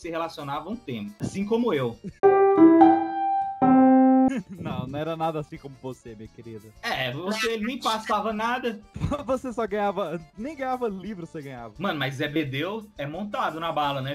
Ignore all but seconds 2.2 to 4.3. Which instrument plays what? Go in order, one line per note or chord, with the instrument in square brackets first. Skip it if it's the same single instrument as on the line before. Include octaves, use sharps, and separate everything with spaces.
[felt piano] G4
E4
G5
C4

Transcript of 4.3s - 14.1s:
Não, não era nada assim como você, minha querida. É, você nem passava nada. Você só ganhava. Nem ganhava livro você ganhava. Mano, mas Zé Bedeu é montado na bala, né?